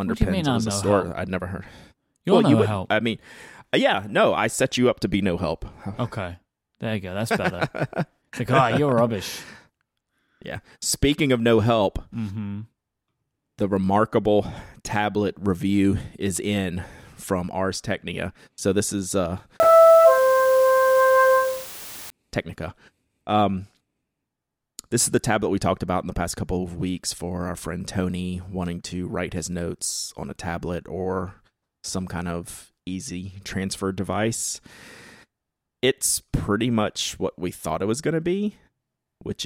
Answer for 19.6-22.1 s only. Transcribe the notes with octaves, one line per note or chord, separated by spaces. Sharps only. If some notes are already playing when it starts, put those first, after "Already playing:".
Already playing: E5
C5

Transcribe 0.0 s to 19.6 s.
Wonder Pens. It was a store help? I'd never heard. You're well, no you would, help. I mean, uh, yeah, no, I set you up to be no help. Okay, there you go. That's better. it's like, ah, oh, you're rubbish. Yeah. Speaking of no help, mm-hmm the remarkable tablet review is in from Ars Technica. So this is uh,